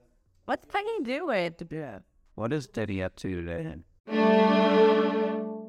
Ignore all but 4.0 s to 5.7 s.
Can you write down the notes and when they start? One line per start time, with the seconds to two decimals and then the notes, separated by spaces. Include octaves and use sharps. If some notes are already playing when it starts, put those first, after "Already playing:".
4.10 G3 A3 D4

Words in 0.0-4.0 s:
What's can doing? do? What is Teddy up to today?